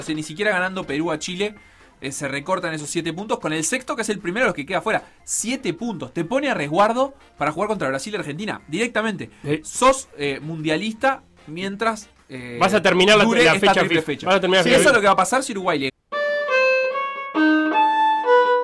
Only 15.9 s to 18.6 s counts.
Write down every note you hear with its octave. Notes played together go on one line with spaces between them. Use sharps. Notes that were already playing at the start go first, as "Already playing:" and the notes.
D5
C5
C#5
D#4
A5
B4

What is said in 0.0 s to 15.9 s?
O sea, ni siquiera ganando Perú a Chile eh, se recortan esos 7 puntos. Con el sexto, que es el primero de los que queda afuera. 7 puntos. Te pone a resguardo para jugar contra Brasil y Argentina. Directamente. Eh. Sos eh, mundialista mientras eh, Vas a terminar la- la fecha fecha. Vas a terminar Sí, la eso es lo que va a pasar si Uruguay le